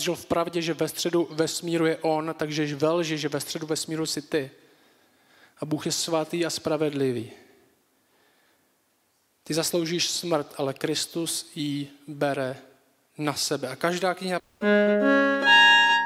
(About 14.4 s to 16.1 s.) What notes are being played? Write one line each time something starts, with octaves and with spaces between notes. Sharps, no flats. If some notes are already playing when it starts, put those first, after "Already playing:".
G#3
C#4
G#5 A#5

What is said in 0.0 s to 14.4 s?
žil v pravdě, že ve středu vesmíru je on, takže žij ve lži, že ve středu vesmíru jsi ty. A Bůh je svatý a spravedlivý. Ty zasloužíš smrt, ale Kristus ji bere na sebe. A každá kniha